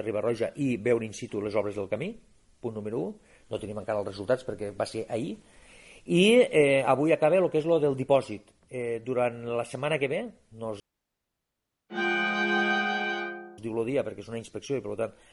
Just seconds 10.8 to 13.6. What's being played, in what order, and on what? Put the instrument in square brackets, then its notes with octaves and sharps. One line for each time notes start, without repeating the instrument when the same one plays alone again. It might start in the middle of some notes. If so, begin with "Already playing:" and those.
[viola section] F3 G#3 G#4 F#5 G5